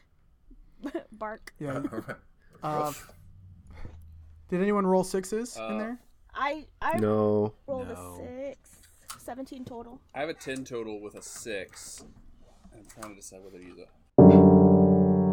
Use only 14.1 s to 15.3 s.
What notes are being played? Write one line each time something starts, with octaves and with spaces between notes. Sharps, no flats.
F#2 D3 G3